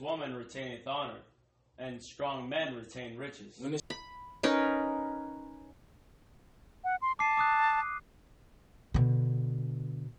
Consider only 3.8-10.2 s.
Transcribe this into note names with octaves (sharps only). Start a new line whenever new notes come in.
B5
C#4 D#4 A#4 B4
F#5
C6
A5 D6 C7 D#7
D6 D#6 F#6
B2 D3